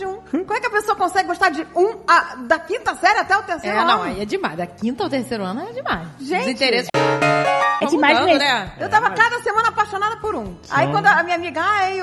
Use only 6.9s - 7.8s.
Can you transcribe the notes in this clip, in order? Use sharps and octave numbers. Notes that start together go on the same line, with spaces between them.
C#3 C#4 D#4 A4 A#4
D3 D#5 F5 D#7
C#5 F5 F#5 G#5
G#5 A#5 D6 A#6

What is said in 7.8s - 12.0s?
é demais mudando, mesmo. né? Eu tava cada semana apaixonada por um. Aí quando a minha amiga, ah, aí